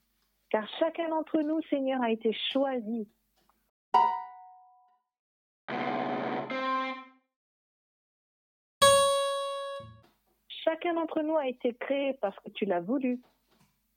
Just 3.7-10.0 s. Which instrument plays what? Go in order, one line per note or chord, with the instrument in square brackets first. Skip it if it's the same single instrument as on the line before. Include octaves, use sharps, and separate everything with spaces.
[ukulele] F#5 A#5 B5
[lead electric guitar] C#2 B2
C4
[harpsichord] C#5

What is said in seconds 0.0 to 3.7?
Car chacun d'entre nous, Seigneur, a été choisi.